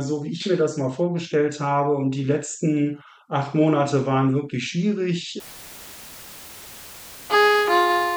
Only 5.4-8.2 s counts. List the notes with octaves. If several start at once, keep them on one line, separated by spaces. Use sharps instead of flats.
G#4
F4